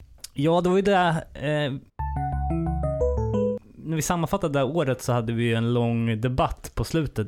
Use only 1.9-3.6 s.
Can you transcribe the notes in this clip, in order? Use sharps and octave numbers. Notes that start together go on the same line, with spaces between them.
C#2 A5
C#3 F#5
C#2 F#5
E3 E5
C#2 F#5
C#3 D#5
C#2 B4
A2 A4
G#3 B4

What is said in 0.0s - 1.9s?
Ja, det var ju det. Eh,